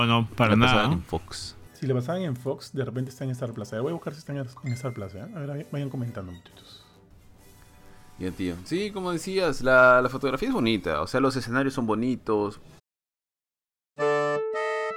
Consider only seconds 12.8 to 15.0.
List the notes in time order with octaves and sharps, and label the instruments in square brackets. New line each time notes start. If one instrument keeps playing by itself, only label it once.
[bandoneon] D3 D5 [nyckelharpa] A4
[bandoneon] A4 D#5 [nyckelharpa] E5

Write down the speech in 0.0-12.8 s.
no, para La pasaban nada. en Fox. Si le pasaban en Fox, de repente está en Star Plaza. Voy a buscar si está en Star Plaza. ¿eh? A ver, vayan comentando, muchachos. Bien, tío. Sí, como decías, la, la fotografía es bonita. O sea, los escenarios son bonitos.